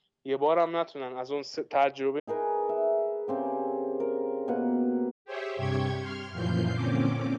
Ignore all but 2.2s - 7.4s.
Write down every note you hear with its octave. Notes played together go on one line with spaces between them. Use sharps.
D#4 G#4 A#4 B4
E5
C#3 C4 G4
A#4
B2 A#3 B4 F#5
G4 G#4 C5 C#5 E5
G2 C3 G4 G5 C#6 G#6
C6 F6
F#2 A#2 E3 F3 G6 C7
A#2 D3 C4 C#4 D6